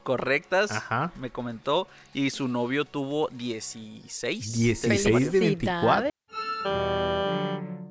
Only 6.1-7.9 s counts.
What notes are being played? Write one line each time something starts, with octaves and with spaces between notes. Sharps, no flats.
A4 E6 F6
E2 B2 G3
D3 F3 F#3